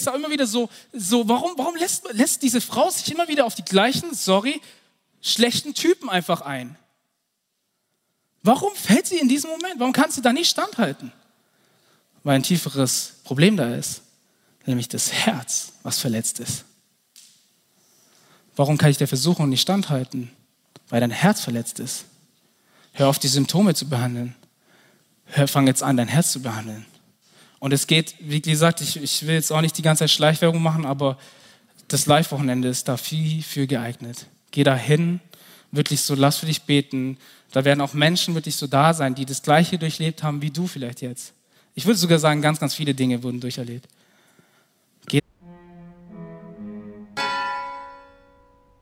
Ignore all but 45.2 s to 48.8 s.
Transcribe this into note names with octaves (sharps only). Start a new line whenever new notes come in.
F3
E3 G#3
G#2 G#3
C#4 B4 A5